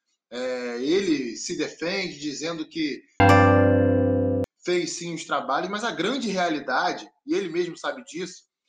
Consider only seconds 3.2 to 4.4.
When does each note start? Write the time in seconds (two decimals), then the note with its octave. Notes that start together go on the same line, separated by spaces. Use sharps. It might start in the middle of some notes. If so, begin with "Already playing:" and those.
Already playing: G2 F3 C4 F5
3.29 D5